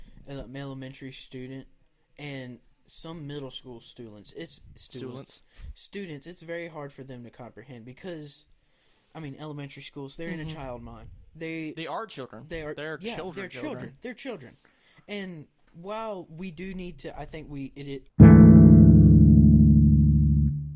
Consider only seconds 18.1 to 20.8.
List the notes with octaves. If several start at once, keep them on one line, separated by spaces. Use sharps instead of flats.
D2 G#2 E3 A3